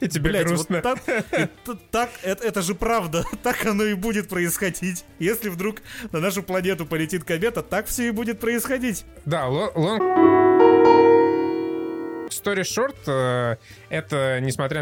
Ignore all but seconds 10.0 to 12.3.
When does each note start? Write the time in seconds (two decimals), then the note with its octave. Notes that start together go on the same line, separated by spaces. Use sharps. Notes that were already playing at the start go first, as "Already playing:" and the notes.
Already playing: F#4
10.16 E4
10.23 F#4
10.59 A#4
10.85 A#4